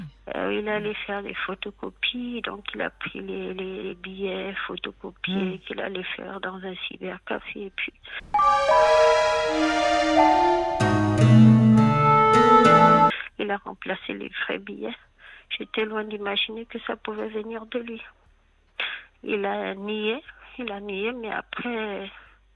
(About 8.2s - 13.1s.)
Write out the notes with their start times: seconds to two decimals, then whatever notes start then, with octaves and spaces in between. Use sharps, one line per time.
8.34 C#5 G5 G#5 D6
8.68 A#4 D#5 E5 G#5 B5
9.44 D#4 D5 F5
10.16 F4 E5 F#5 A5
10.80 G#2 D#4 F#4
11.18 B2 A3
11.77 D3 A4
12.33 A#3 B3
12.64 E3 A3 D4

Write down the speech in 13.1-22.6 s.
il a remplacé les vrais billets. J'étais loin d'imaginer que ça pouvait venir de lui. Il a nié, il a nié, mais après,